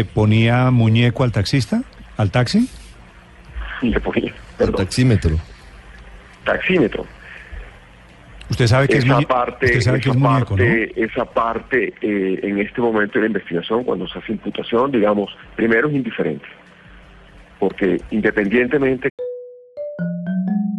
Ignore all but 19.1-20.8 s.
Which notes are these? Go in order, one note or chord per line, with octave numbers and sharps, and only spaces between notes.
B4
D5
F3
F#3
G#3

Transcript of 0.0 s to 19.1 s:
ponía muñeco al taxista? ¿Al taxi? Y le ponía, El perdón, taxímetro. taxímetro. ¿Usted sabe que es, esa muñe- parte, usted sabe que esa es muñeco, ¿no? parte, esa parte eh, en este momento de la investigación, cuando se hace imputación, digamos, primero es indiferente, porque independientemente